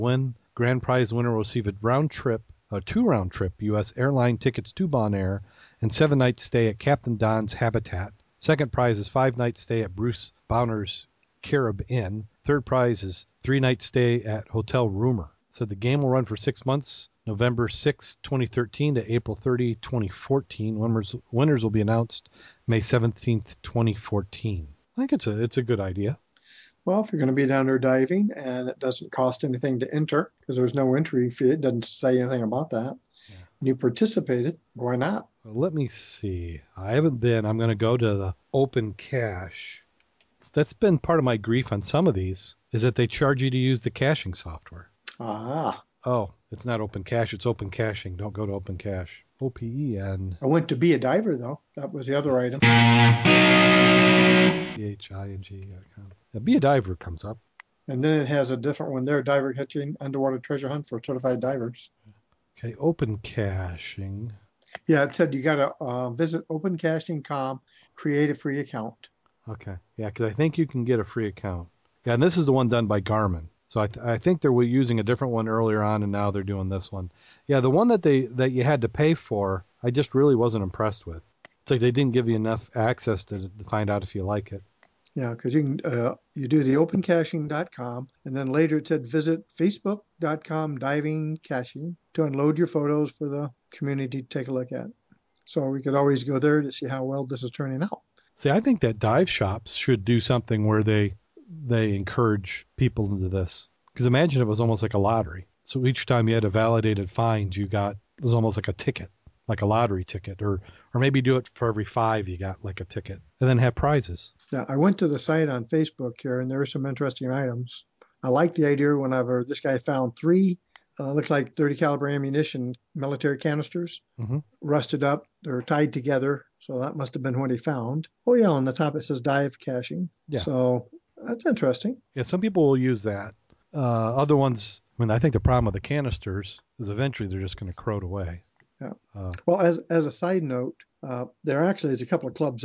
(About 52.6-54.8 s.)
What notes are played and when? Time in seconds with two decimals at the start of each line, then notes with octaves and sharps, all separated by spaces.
52.63 A#2
53.25 F#3 D#4